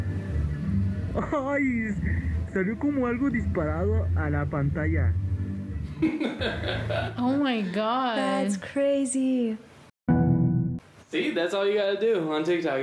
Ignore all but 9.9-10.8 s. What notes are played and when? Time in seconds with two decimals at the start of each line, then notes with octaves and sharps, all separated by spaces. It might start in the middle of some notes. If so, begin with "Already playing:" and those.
10.09 F1 B1 E3 B3